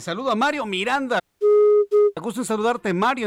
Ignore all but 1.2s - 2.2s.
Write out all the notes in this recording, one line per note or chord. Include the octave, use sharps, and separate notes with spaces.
G#4
G#4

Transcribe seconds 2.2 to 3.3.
Gusto en saludarte, Mario.